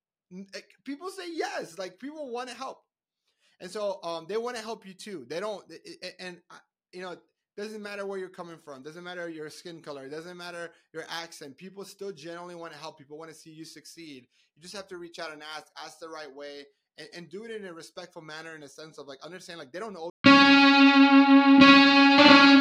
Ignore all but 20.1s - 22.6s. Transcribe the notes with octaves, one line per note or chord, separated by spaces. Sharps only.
C#4
C#4
D4
C#4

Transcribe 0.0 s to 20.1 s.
Eh, people say yes, like people want to help. And so um, they want to help you too. They don't, eh, eh, and, you know, doesn't matter where you're coming from, doesn't matter your skin color, doesn't matter your accent. People still genuinely want to help. People want to see you succeed. You just have to reach out and ask, ask the right way, and, and do it in a respectful manner, in a sense of like understand like they don't owe